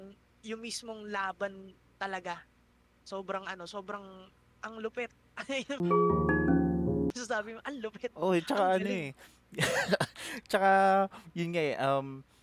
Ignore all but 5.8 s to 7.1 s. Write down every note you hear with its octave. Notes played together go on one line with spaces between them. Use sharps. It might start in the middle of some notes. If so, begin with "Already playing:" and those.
Already playing: F3
G#4
D#2 F4
D#4
F3 C#4
C#3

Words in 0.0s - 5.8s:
yung mismong laban talaga. Sobrang ano, sobrang ang lupit. Ano yung